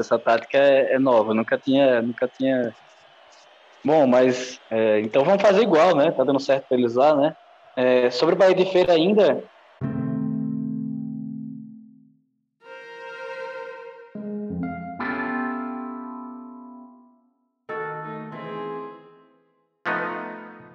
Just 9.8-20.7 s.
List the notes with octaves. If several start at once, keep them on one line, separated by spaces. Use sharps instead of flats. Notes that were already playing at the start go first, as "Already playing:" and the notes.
C3 D#3 A3 C4
A#4 C5
G#3
F2
F5
B3 C#4 E4 F4 G4 A4
D#3 F#4 A4
A3 D#4
E3 C4 G#4
F3 A3 B3 D#4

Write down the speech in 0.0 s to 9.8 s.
Essa tática é, é nova. nunca tinha, nunca tinha. Bom, mas é, então vamos fazer igual, né? Tá dando certo para eles lá, né? É, sobre o Bahia de Feira ainda,